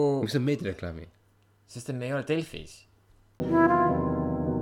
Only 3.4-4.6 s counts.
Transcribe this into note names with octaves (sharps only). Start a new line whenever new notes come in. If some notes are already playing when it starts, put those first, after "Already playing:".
Already playing: E2 C3 D#3 F#3 B3
E4
F4
E2 C3 D#3 F#3 B3
C3 D#3 F#3 B3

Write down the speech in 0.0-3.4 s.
miks sa meid reklaami? sest et me ei ole Delfis.